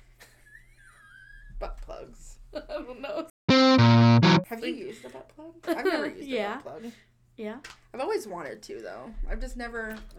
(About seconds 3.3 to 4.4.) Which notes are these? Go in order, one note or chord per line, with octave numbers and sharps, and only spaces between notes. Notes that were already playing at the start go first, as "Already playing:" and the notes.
C4
A#2
E3 F#3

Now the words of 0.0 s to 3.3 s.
butt plugs. I don't know.